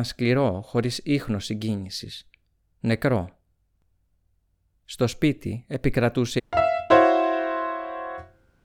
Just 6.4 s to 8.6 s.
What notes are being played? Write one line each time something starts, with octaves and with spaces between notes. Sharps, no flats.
E5 F5
E4 F#4 C5 C#5 F5